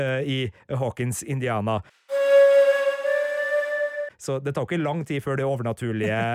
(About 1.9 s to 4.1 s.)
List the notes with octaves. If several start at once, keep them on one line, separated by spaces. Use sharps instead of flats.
C#5
D5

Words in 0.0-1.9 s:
i Hawkins, Indiana.